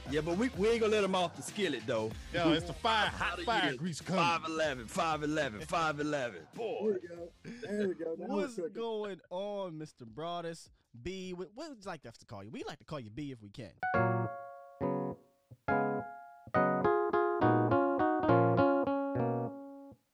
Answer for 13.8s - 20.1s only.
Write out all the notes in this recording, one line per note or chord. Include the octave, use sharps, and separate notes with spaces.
F#5
A#2 F#3 A#3 C#5 F5
C#3 F#3 B3
C#3 G#3 B3 F5 G#5
C#3 F#3 B3 D#5 F#5
F4 G#4
F4 G#4
A#2 G#3 B3 D#4 F#4
C#4 F4
D#4 F#4
D#4
A#2 F3 A#3 C#4 F4
C#4 F4
C#4
B2 A#3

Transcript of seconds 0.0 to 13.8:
Yeah, but we, we ain't gonna let him off the skillet though. Yo, it's the fire, hot fire grease coming. 5'11, 5'11, 5'11. Boy. There we go. There we go. Now What's going on, Mr. Broaddus? B. What what would you like us to call you? We like to call you B if we can.